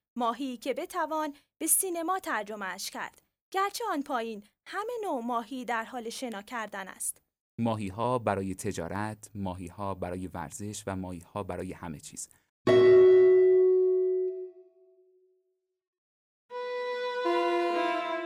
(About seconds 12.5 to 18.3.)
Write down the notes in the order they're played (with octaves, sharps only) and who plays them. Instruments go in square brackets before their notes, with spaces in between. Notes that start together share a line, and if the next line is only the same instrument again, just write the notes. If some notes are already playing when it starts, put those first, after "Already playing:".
[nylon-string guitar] F#4 E5
[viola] B4
[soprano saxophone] F4
[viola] E4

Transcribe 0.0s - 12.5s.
ماهی که بتوان به سینما ترجمهش کرد. گرچه آن پایین همه نوع ماهی در حال شنا کردن است. ماهی ها برای تجارت، ماهی ها برای ورزش و ماهی ها برای همه چیز.